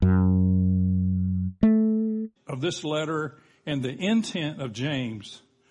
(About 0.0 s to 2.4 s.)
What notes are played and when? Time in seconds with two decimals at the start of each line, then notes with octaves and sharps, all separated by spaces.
0.02 F#2
1.63 A3